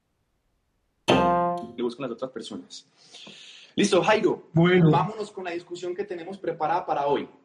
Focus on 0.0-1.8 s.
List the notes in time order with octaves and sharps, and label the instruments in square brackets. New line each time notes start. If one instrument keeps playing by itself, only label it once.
[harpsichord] C2 D#4 A5 [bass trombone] F3